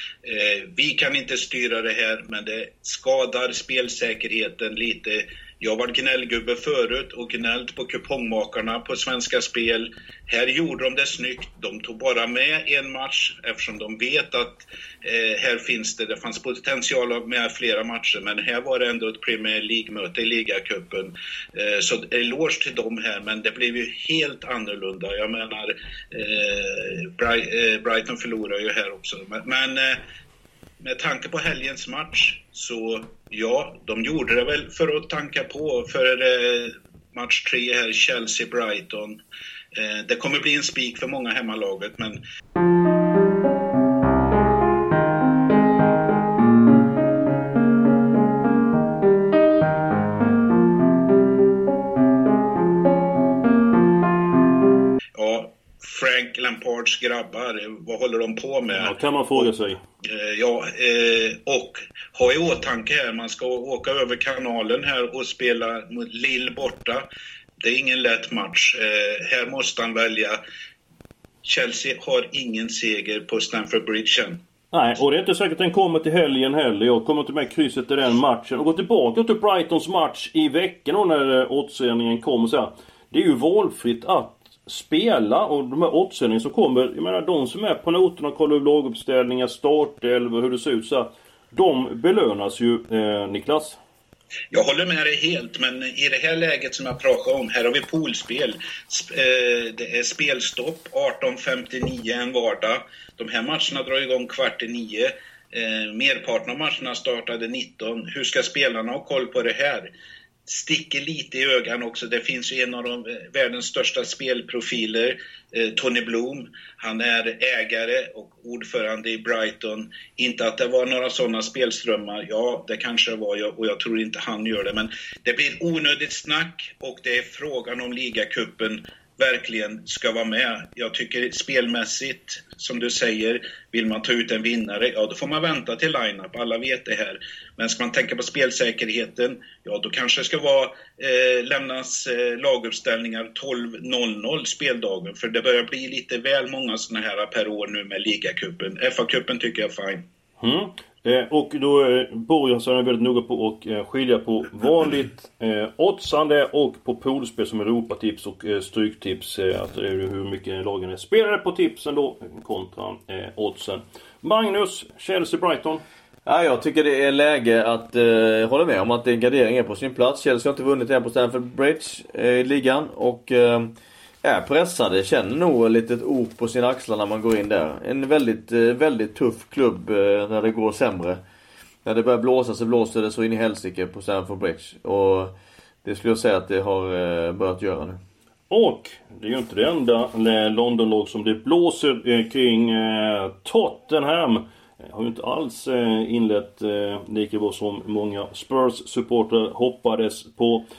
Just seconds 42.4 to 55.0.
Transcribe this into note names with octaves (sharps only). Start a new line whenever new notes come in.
F3
D#4
G3
C#4
C3
C2
G#3
F4
D#3
C4
G#3
D#3
G#3
A#2
C#3
D#4
C#3
A#3
C#3
G#3
A#3
D#3
G3
D#4
D#3
G#2
A#3
F3
C3
G3
G3
C#4
C3
G#3
F3
C#4
C3
A#3
F3
F4
C3
G3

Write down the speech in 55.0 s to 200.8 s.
ja, Frank Lampards grabbar, vad håller de på med? Ja, kan man fråga sig. Eh, ja, eh, och ha i åtanke här, man ska åka över kanalen här och spela mot Lill borta. det är ingen lätt match. Eh, här måste han välja. Chelsea har ingen seger på Stamford Bridge än. Nej, och det är inte säkert att den kommer till helgen heller. Jag kommer inte med krysset i den matchen. Och gå tillbaka till Brightons match i veckan då när eh, återsändningen kommer så här. Det är ju valfritt att spela och de här återsändningarna som kommer. Jag menar de som är på noterna och kollar upp laguppställningar, startelvor, hur det ser ut så här. De belönas ju, eh, Niklas. Jag håller med dig helt, men i det här läget som jag pratar om, här har vi poolspel. Eh, det är spelstopp 18.59 en vardag. De här matcherna drar igång kvart i nio. Eh, merparten av matcherna startade 19. Hur ska spelarna ha koll på det här? Sticker lite i ögonen också. Det finns ju en av de, eh, världens största spelprofiler, eh, Tony Bloom. Han är ägare och ordförande i Brighton. Inte att det var några sådana spelströmmar. Ja, det kanske det var och jag tror inte han gör det. Men det blir onödigt snack och det är frågan om ligacupen verkligen ska vara med. Jag tycker spelmässigt, som du säger, vill man ta ut en vinnare, ja då får man vänta till line-up. Alla vet det här. Men ska man tänka på spelsäkerheten, ja då kanske det ska vara, eh, lämnas eh, laguppställningar 12.00 speldagen. För det börjar bli lite väl många sådana här per år nu med ligacupen. FA-cupen tycker jag är fine. Mm. Eh, och då eh, Borg är väldigt noga på att eh, skilja på vanligt eh, oddsande och på poolspel som Europatips och eh, Stryktips. Eh, att, hur mycket lagen är spelade på tipsen då kontra eh, oddsen. Magnus, Chelsea-Brighton. Ja, jag tycker det är läge att eh, hålla med om att en gardering är på sin plats. Chelsea har inte vunnit än på Stamford Bridge eh, i ligan. Och eh, är pressade. Känner nog ett litet ok på sina axlar när man går in där. En väldigt, eh, väldigt tuff klubb eh, när det går sämre. När det börjar blåsa så blåser det så in i helsike på Stamford Bridge. Och det skulle jag säga att det har eh, börjat göra nu. Och det är ju inte det enda Londonlag som det blåser kring. Tottenham Eh, har ju inte alls eh, inlett eh, lika bra som många Spurs-supportrar hoppades på.